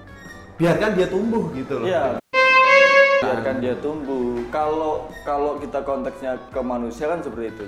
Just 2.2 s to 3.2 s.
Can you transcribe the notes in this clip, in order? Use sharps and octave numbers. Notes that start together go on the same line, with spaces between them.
C5
C#5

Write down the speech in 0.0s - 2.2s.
biarkan dia tumbuh gitu loh Iya, ciptaan.